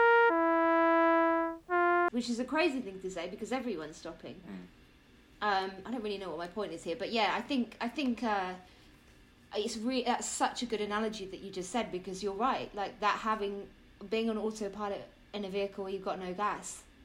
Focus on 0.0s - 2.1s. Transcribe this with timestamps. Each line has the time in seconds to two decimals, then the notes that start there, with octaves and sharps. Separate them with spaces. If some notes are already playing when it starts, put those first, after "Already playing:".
Already playing: A#4
0.31 E4
1.71 F4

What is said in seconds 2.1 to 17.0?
which is a crazy thing to say because everyone's stopping. Mm. Um, i don't really know what my point is here but yeah i think i think uh, it's re- that's such a good analogy that you just said because you're right like that having being on autopilot in a vehicle where you've got no gas